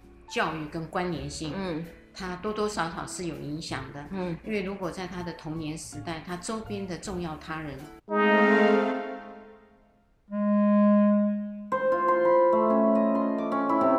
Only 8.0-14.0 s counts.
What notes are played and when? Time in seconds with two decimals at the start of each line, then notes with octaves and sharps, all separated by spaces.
8.10 G#3 A3 C4 D#4 F5
10.31 G#3
11.72 C5
11.92 F4
12.08 C6
12.25 B5
12.52 A3
12.70 C#4
12.95 D#5
13.15 C6
13.38 D6
13.52 C#4
13.69 E4
13.81 C3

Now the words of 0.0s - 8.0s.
教育跟关联性，嗯，他多多少少是有影响的，嗯，因为如果在他的童年时代，他周边的重要他人